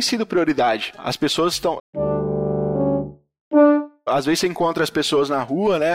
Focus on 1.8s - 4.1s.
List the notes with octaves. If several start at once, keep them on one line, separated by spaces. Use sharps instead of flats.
D2 D3 G3 D4
C#4
D4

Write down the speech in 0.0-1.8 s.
sido prioridade. As pessoas estão.